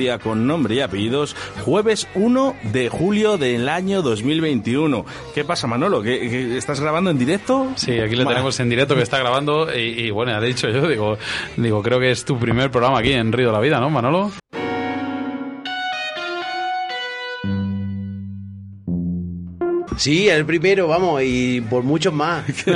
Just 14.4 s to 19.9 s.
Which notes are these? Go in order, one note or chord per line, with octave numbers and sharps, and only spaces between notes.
G2 B2 D#3 C4 C#4 F#4 A#4 C#5
F#5
D#5
F4
F#5
B4
G2
F2
F4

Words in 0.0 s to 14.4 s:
día con nombre y apellidos, jueves 1 de julio del año 2021. ¿Qué pasa, Manolo? ¿Que, estás grabando en directo? Sí, aquí lo tenemos en directo que está grabando y, bueno, ha dicho yo, digo, digo, creo que es tu primer programa aquí en Río de la Vida, ¿no, Manolo?